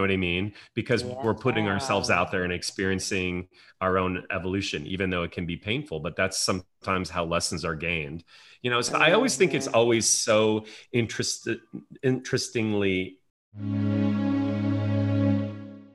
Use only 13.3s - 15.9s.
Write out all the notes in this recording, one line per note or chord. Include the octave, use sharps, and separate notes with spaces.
G#2 C#4